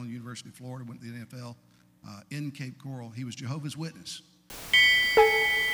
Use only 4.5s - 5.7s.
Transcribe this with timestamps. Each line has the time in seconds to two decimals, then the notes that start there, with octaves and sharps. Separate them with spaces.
4.73 B6 C#7 G7
5.17 A4 G#5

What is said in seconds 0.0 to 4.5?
on the University of Florida, went to the NFL. Uh, in Cape Coral, he was Jehovah's Witness.